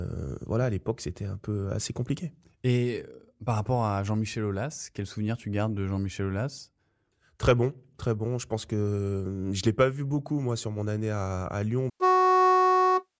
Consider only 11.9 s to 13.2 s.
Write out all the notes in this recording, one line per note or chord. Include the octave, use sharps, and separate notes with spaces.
F#4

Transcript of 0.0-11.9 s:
voilà, à l'époque c'était un peu assez compliqué. Et par rapport à Jean-Michel Aulas, quel souvenir tu gardes de Jean-Michel Aulas? Très bon, très bon. Je pense que je l'ai pas vu beaucoup moi sur mon année à, à Lyon